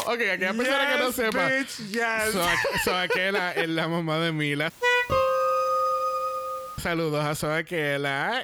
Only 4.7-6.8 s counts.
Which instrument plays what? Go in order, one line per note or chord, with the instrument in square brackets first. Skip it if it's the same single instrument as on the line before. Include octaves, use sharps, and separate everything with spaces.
[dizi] B4
[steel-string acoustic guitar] C5 C#5 [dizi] D#6